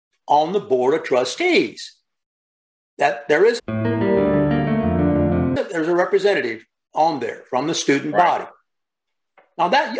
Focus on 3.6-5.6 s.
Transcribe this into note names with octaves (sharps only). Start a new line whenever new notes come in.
A2
A#3
G3
D2
D3
A#3
A3
F2
D3
F2
C3